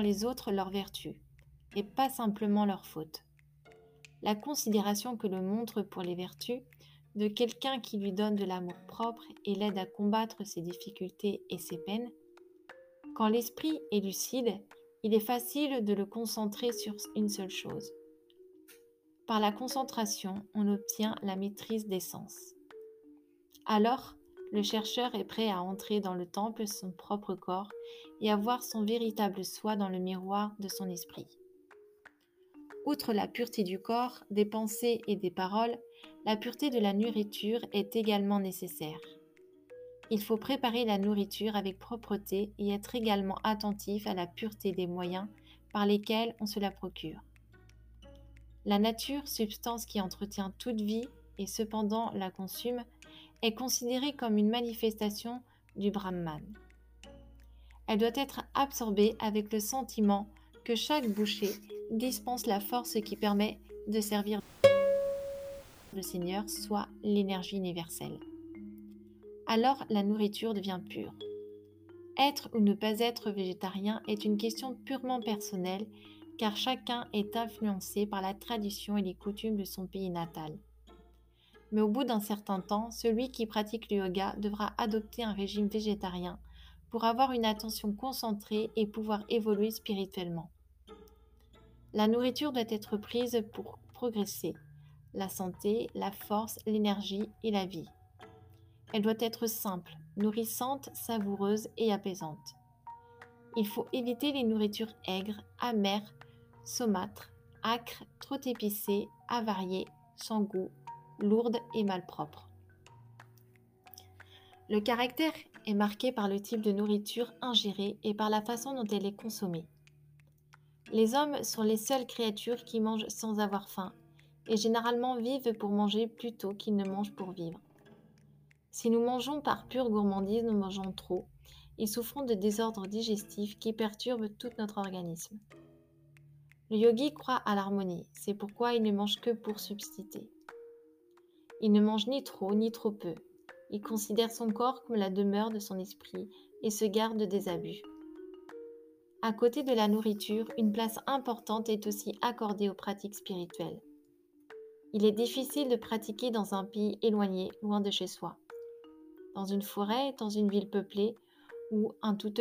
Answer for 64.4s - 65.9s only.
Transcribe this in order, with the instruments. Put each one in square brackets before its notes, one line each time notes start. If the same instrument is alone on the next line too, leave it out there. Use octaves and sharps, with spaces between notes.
[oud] C#5